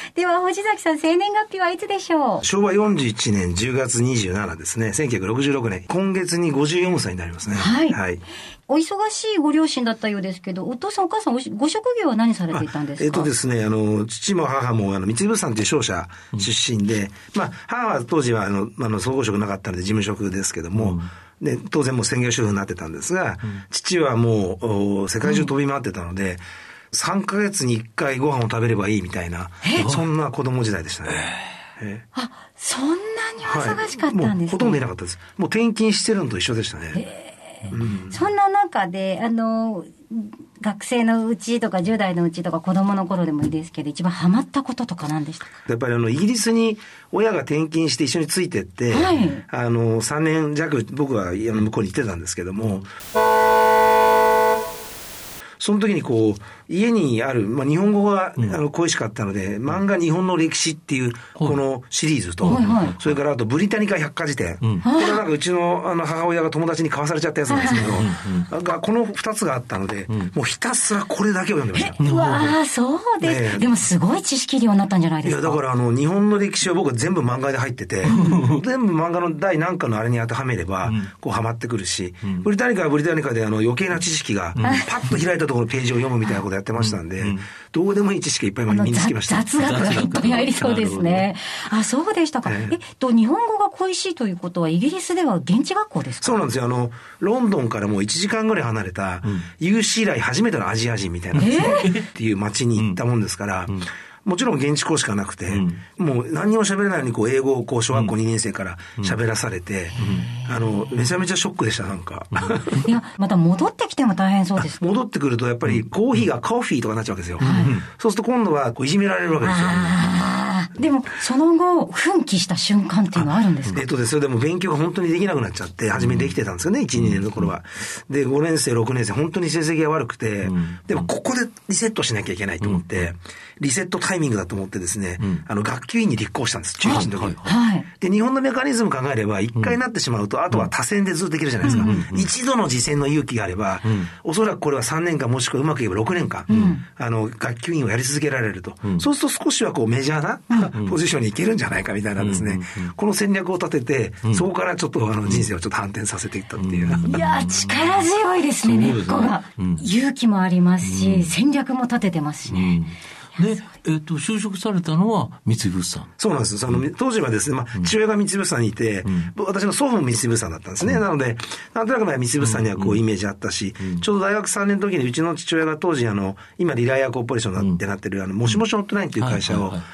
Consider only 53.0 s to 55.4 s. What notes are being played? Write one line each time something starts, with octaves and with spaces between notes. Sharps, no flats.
A3 B4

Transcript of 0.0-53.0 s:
では、星崎さん、生年月日はいつでしょう？昭和41年10月27ですね。1966年。今月に54歳になりますね。はいはい。お忙しいご両親だったようですけど、お父さんお母さんご職業は何されていたんですか？えっとですね、あの、父も母も、あの、三井物産という商社出身で、まあ、母は当時は、あの、あの、総合職なかったので事務職ですけども、で、当然もう専業主婦になってたんですが、父はもう、お世界中飛び回ってたので、3ヶ月に1回ご飯を食べればいいみたいな、そんな子供時代でしたね。えあ、そんなにお忙しかったんですね。もうほとんどいなかったです。もう転勤してるのと一緒でしたね。そんな中で、あの、学生のうちとか10代のうちとか子供の頃でもいいですけど、一番ハマったこととか何でしたか？やっぱりあの、イギリスに親が転勤して一緒についてって、はい。あの、3年弱僕はあの向こうに行ってたんですけども、